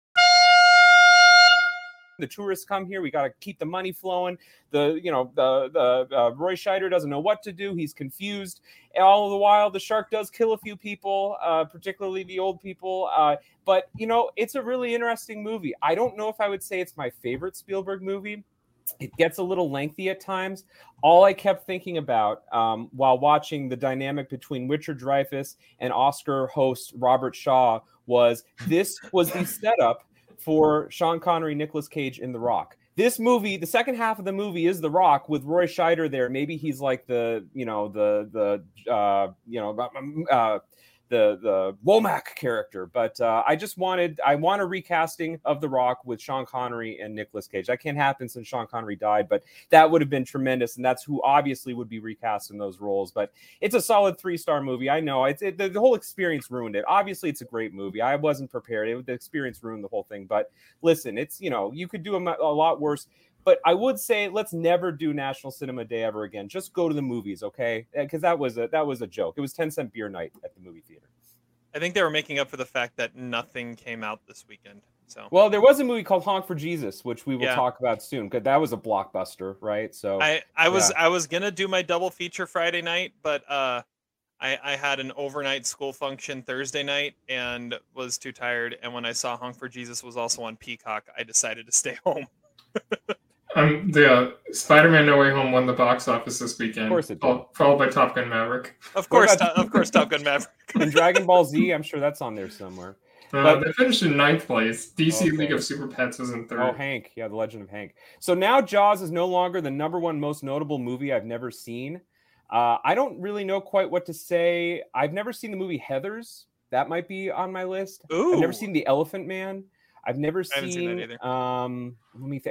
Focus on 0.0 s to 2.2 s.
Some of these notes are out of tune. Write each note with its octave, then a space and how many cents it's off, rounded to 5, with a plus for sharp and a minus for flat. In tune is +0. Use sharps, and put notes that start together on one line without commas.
F5 +30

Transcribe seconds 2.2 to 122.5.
The tourists come here. We got to keep the money flowing. The you know the the uh, Roy Scheider doesn't know what to do. He's confused. And all the while, the shark does kill a few people, uh, particularly the old people. Uh, but you know, it's a really interesting movie. I don't know if I would say it's my favorite Spielberg movie it gets a little lengthy at times. All I kept thinking about um, while watching the dynamic between Richard Dreyfuss and Oscar host Robert Shaw was this was the setup for Sean Connery, Nicolas Cage in The Rock. This movie, the second half of the movie is The Rock with Roy Scheider there. Maybe he's like the, you know, the the uh, you know, uh, the the Womack character. But uh, I just wanted I want a recasting of The Rock with Sean Connery and Nicolas Cage. That can't happen since Sean Connery died, but that would have been tremendous, and that's who obviously would be recast in those roles. But it's a solid three star movie. I know it's it, the, the whole experience ruined it. Obviously, it's a great movie. I wasn't prepared. It, the experience ruined the whole thing. But listen, it's you know you could do a, a lot worse. But I would say let's never do National Cinema Day ever again. Just go to the movies, okay? Because that was a that was a joke. It was ten cent beer night at the movie theater. I think they were making up for the fact that nothing came out this weekend. So Well, there was a movie called Honk for Jesus, which we will Yeah. talk about soon, because that was a blockbuster, right? So I I was I was gonna do my double feature Friday night, but uh, I I had an overnight school function Thursday night and was too tired. And when I saw Honk for Jesus was also on Peacock, I decided to stay home. Um, the uh, Spider-Man: No Way Home won the box office this weekend. Of course it did. fol- Followed by Top Gun Maverick. Of course, about- to- of course, Top Gun Maverick. and Dragon Ball Z, I'm sure that's on there somewhere. Uh, But- they finished in ninth place. DC Okay. League of Super Pets was in third. Oh, Hank, yeah, The Legend of Hank. So now Jaws is no longer the number one most notable movie I've never seen. Uh, I don't really know quite what to say. I've never seen the movie Heather's. That might be on my list. Ooh, I've never seen The Elephant Man. I've never I seen seen, that um let me think.